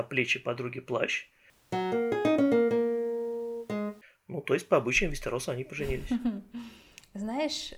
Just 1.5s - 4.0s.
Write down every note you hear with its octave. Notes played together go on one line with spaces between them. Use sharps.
F#3
A#3
G#4
D#4
C#4
A#3
A#3
G#3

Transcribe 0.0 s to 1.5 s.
плечи подруги плащ–